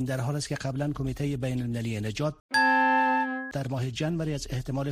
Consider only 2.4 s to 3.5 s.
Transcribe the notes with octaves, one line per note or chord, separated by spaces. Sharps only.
C4 A5 G#6